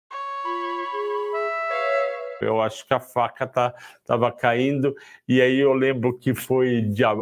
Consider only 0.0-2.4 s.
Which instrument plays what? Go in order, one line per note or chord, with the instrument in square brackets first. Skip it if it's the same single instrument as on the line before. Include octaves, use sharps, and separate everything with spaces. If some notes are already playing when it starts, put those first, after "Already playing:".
[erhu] C#5
[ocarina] F4 [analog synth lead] B5
[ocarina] G#4
[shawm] E5
[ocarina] B4 [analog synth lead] C#5 [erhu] F5